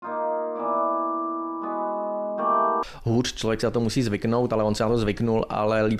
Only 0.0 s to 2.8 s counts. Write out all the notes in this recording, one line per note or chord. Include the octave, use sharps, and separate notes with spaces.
A#3 D#4 F4
E3 B3 E4 D5
G#3 B3 F#4
E3 A3 A#3 G4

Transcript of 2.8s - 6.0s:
hůř, člověk se na to musí zvyknout, ale on se na to zvyknul, ale líp